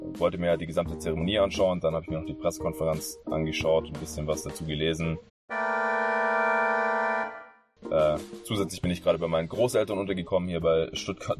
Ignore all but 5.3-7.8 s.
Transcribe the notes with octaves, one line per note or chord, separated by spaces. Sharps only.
A3 A#3 A#4 B4 D5 G5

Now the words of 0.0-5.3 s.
wollte mir ja die gesamte Zeremonie anschauen. Dann habe ich mir noch die Pressekonferenz angeschaut, ein bisschen was dazu gelesen.